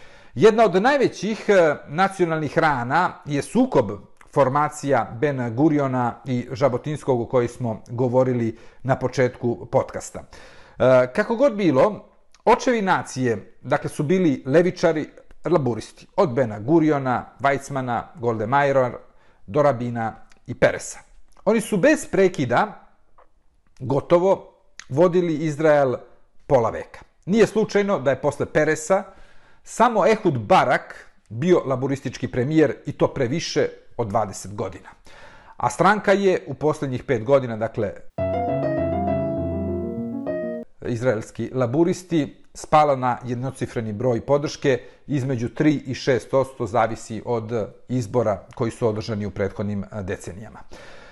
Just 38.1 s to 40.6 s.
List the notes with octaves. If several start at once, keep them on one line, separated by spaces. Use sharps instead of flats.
F#2 E5
B3 F5
C#3 E5
E3 D#5
F2 E5
G3 F5
C#3 E5
E3
F2
G3
F3
A#3
A#2
C#4
F3 D#5
A#3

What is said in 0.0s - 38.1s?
Jedna od najvećih e, nacionalnih rana je sukob formacija Ben Guriona i Žabotinskog o kojoj smo govorili na početku podcasta. E, kako god bilo, očevi nacije, dakle, su bili levičari, laburisti, od Bena Guriona, Weizmana, Goldemajera, Dorabina i Peresa. Oni su bez prekida gotovo vodili Izrael pola veka. Nije slučajno da je posle Peresa samo Ehud Barak bio laboristički premijer i to previše od 20 godina. A stranka je u posljednjih pet godina, dakle,